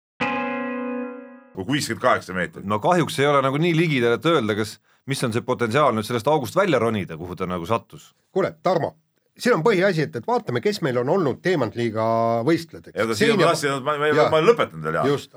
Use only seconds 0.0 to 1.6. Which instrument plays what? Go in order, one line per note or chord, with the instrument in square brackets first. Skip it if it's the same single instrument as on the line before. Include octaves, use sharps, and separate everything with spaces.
[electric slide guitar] B3 C#4 C5 G#5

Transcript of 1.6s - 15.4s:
kui viiskümmend kaheksa meetrit. no kahjuks ei ole nagu nii ligidal, et öelda, kas, mis on see potentsiaal nüüd sellest august välja ronida, kuhu ta nagu sattus. kuule, Tarmo siin on põhiasi, et, et vaatame, kes meil on olnud Teemantliiga võistlejad, eks. ja ta siin ma tahtsin, ma, ma, ma, olen lõpetanud veel, Jaan.